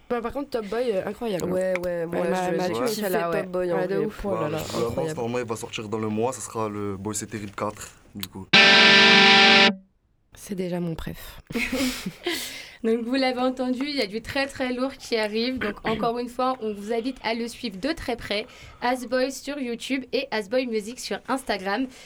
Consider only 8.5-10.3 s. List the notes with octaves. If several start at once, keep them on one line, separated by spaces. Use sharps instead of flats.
G3 A3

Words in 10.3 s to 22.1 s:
C'est déjà mon préf. Donc vous l'avez entendu, il y a du très très lourd qui arrive. Donc encore une fois, on vous invite à le suivre de très près. Asboy sur YouTube et Asboy Music sur Instagram.